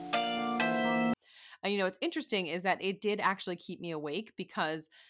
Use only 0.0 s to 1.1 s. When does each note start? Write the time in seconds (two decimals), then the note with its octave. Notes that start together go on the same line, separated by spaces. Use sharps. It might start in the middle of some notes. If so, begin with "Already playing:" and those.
Already playing: D3 F3
0.13 A#3 D5 F5
0.37 D3
0.60 E3 C5 E5
0.84 A#3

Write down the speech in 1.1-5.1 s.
And you know, what's interesting is that it did actually keep me awake because